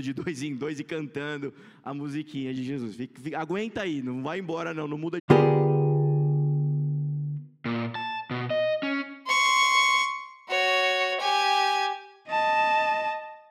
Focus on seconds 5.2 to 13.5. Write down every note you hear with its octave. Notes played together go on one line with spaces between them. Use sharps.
D3 B3 F4 G4 G#4 A#4
A#2
A5
B2
D#5
C#4
C6 C#6
F#4 C#5
G4 G#5
D#5 A5